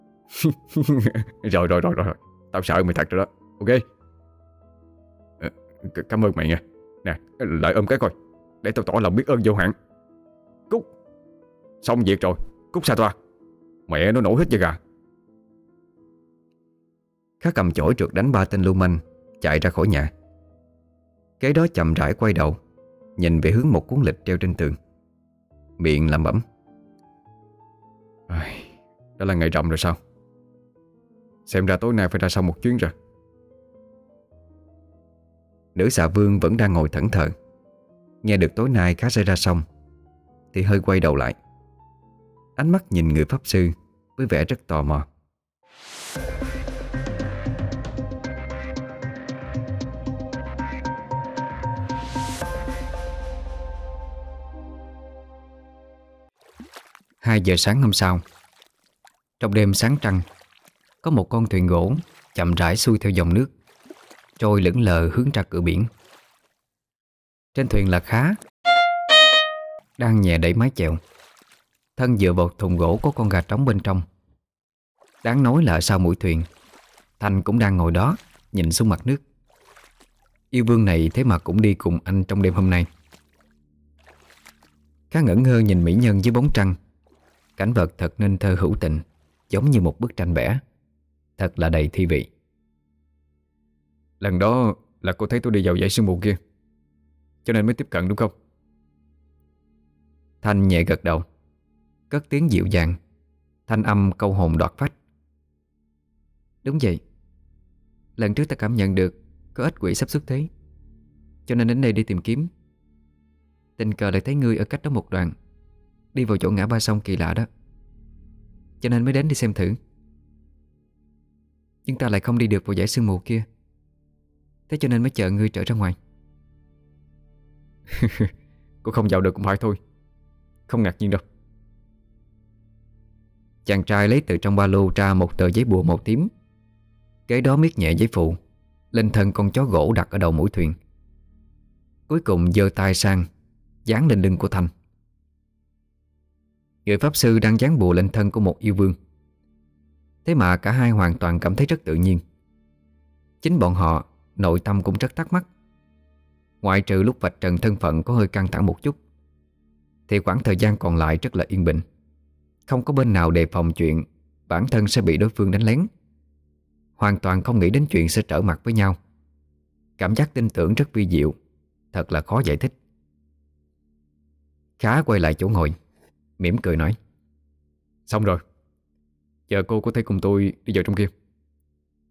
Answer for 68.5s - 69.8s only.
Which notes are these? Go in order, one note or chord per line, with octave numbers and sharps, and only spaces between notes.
F5
D#5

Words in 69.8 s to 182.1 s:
Đang nhẹ đẩy mái chèo. Thân dựa vào thùng gỗ có con gà trống bên trong. Đáng nói là sau mũi thuyền Thành cũng đang ngồi đó Nhìn xuống mặt nước. Yêu vương này thế mà cũng đi cùng anh trong đêm hôm nay. Khá ngẩn ngơ nhìn mỹ nhân dưới bóng trăng. Cảnh vật thật nên thơ hữu tình Giống như một bức tranh vẽ. Thật là đầy thi vị. Lần đó là cô thấy tôi đi vào dãy sương mù kia Cho nên mới tiếp cận đúng không? Thanh nhẹ gật đầu Cất tiếng dịu dàng, Thanh âm câu hồn đoạt phách. Đúng vậy. Lần trước ta cảm nhận được Có ít quỷ sắp xuất thế, Cho nên đến đây đi tìm kiếm. Tình cờ lại thấy ngươi ở cách đó một đoạn, Đi vào chỗ ngã ba sông kỳ lạ đó. Cho nên mới đến đi xem thử. Nhưng ta lại không đi được vào dãy sương mù kia. Thế cho nên mới chờ ngươi trở ra ngoài. Cô không vào được cũng phải thôi. Không ngạc nhiên đâu. Chàng trai lấy từ trong ba lô ra một tờ giấy bùa màu tím. Kế đó miết nhẹ giấy phụ, Lên thân con chó gỗ đặt ở đầu mũi thuyền. Cuối cùng giơ tay sang, Dán lên lưng của Thanh. Người Pháp Sư đang dán bùa lên thân của một yêu vương. Thế mà cả hai hoàn toàn cảm thấy rất tự nhiên. Chính bọn họ, Nội tâm cũng rất thắc mắc. Ngoại trừ lúc vạch trần thân phận có hơi căng thẳng một chút, Thì khoảng thời gian còn lại rất là yên bình. Không có bên nào đề phòng chuyện Bản thân sẽ bị đối phương đánh lén. Hoàn toàn không nghĩ đến chuyện sẽ trở mặt với nhau. Cảm giác tin tưởng rất vi diệu, Thật là khó giải thích. Khá quay lại chỗ ngồi, mỉm cười nói, Xong rồi. Chờ cô có thể cùng tôi đi vào trong kia.